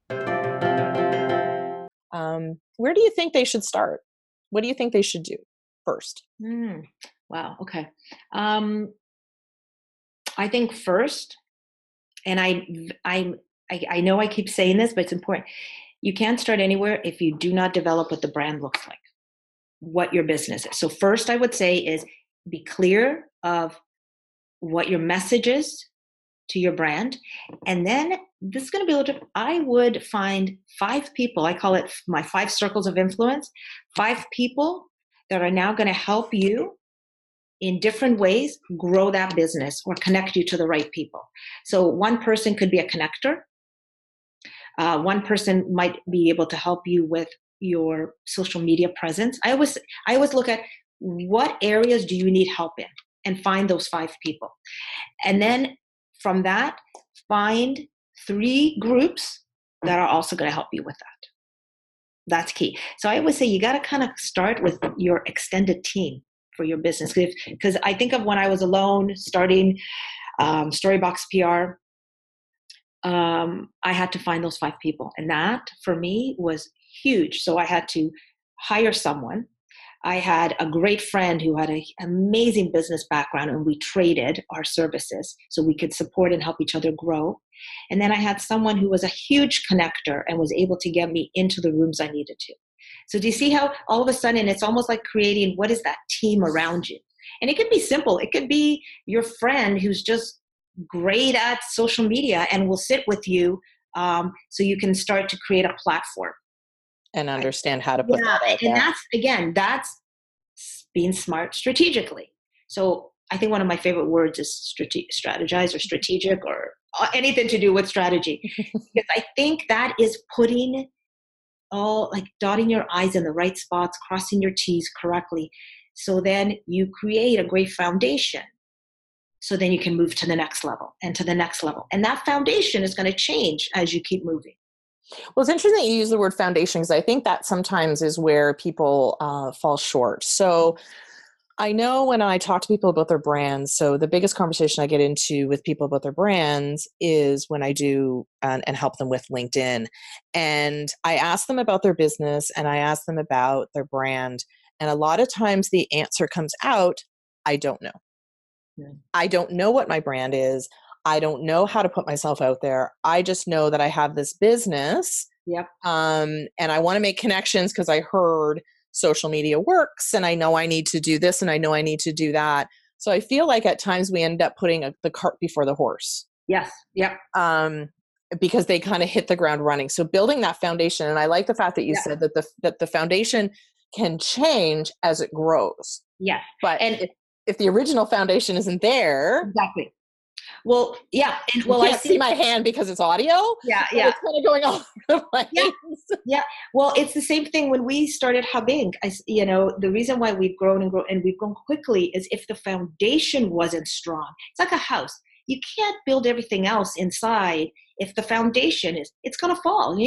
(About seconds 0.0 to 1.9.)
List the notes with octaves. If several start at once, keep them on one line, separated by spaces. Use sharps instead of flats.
C3 C5
C5
F3 C4 D5
C3
F3 C4
C3
F3 C4
C3 C5
F3 C4